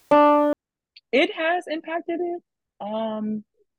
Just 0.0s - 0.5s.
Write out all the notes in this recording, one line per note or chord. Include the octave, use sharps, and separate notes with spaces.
D4